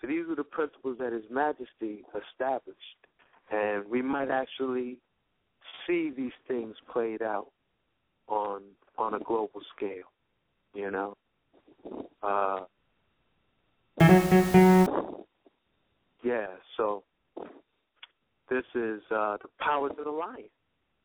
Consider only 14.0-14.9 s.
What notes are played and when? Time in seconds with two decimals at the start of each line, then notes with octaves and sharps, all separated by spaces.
14.01 E3
14.09 F#3
14.32 F#3
14.54 F#3